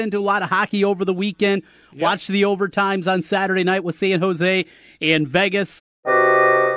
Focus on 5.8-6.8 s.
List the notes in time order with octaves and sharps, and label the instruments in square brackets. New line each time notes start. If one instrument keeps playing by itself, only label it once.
[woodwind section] C3 D#3 F#4 B4 D#5 D6